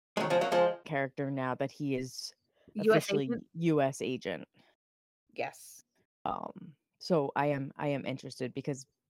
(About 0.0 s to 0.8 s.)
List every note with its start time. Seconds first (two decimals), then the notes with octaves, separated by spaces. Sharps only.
0.17 G#3
0.20 D#3 F#3
0.30 F3 G#3
0.41 F#3 A#3
0.52 F3 G#3